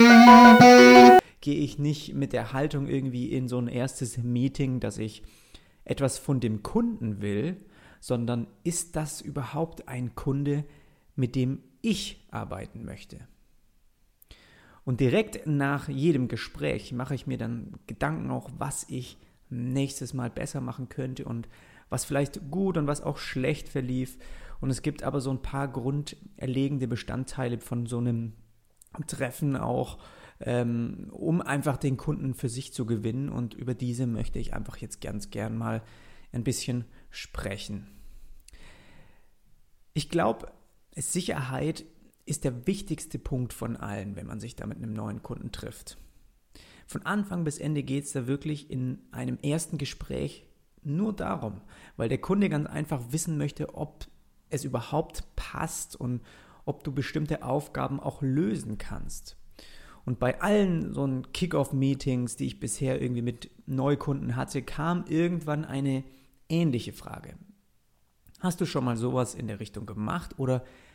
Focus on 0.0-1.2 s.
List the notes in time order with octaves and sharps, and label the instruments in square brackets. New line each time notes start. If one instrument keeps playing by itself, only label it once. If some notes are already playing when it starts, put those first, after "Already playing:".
Already playing: [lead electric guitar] A#3
[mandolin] F#5
B4
F#5
[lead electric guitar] B3 [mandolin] F#5
[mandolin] F#4
F#4